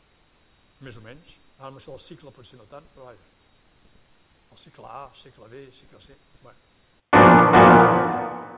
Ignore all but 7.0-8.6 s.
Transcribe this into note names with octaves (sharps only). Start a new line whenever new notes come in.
A#2 F3 B3 D4 F#4
A#2 F3 B3 D4 F#4